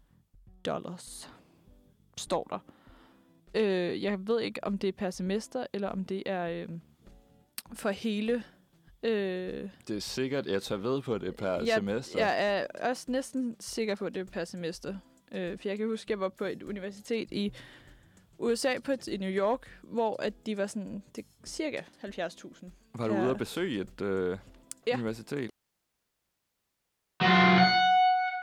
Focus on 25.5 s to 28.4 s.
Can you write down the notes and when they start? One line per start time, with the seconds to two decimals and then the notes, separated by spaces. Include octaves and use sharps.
27.21 F#3 F4
27.58 F#5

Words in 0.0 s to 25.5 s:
dollars, står der. Øh, jeg ved ikke, om det er per semester, eller om det er øh, for hele... Øh, Det er sikkert, jeg tager ved på det per jeg, semester. Jeg er også næsten sikker på, at det er per semester. Øh, for jeg kan huske, at jeg var på et universitet i USA, på et, i New York, hvor at de var sådan, det er cirka 70.000. Var du Ja. ude at besøge et øh, Ja. universitet?